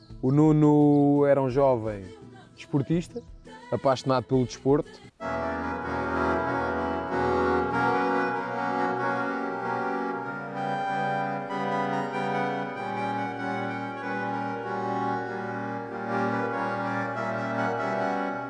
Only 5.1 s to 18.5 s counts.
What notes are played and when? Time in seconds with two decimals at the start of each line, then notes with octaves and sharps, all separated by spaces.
5.21 E2 B2 F#3 A#3 C#4 E5
5.41 D5
5.62 B4
5.83 E2 B2 F#3 A#3 C#4 F#4
6.15 E4
6.46 E2 B2 F#3 A#3 C#4 F#4
6.78 E4
7.09 E2 B2 F#3 A#3 C#4 F#4
7.72 B2 F#3 A#3 C#4 A#4
7.93 B4
8.14 B4
8.35 B2 F#3 A#3 C#4 A#4
8.56 F#4
8.77 F#4
8.98 B2 F#3 A#3 C#4 F#4
9.29 G4
9.61 B2 F#3 A#3 C#4
10.24 C#3 G3 B3 A#4
10.55 G5
10.86 C#3 G3 B3
11.49 C#3 G3 B3 B5
11.71 B5
11.92 A#5
12.13 C#3 G3 B3 G5
12.33 F#5
12.75 A#2 G3 C#4 G5
12.96 G5
13.17 F#5
13.38 A#2 G3 C#4 F#5
13.69 G5
13.96 C#5
14.01 A#2 G3 C#4 B4
14.33 A#4
14.64 A#2 G3 C#4 F#4
15.27 A#2 G3 A#3 C#4
15.90 A#2 G3 A#3 C#4 G4
16.11 G4
16.32 B4
16.52 A#2 G3 A#3 C#4 C#5
16.84 D5
17.16 A#2 G3 A#3 C#4 E5
17.37 E5
17.58 F#5
17.78 B2 G3 C#4 E5
18.00 F#5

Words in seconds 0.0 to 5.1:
O Nuno era um jovem desportista, apaixonado pelo desporto,